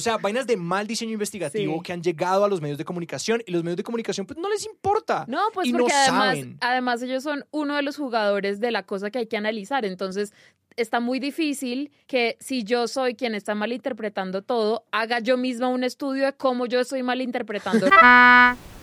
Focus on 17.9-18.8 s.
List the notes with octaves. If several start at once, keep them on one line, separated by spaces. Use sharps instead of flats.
G4
E5
B3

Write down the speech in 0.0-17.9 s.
sea, vainas de mal diseño investigativo Sí. que han llegado a los medios de comunicación y los medios de comunicación pues no les importa. No, pues y porque no además, saben. además ellos son uno de los jugadores de la cosa que hay que analizar. Entonces, está muy difícil que si yo soy quien está malinterpretando todo, haga yo misma un estudio de cómo yo estoy malinterpretando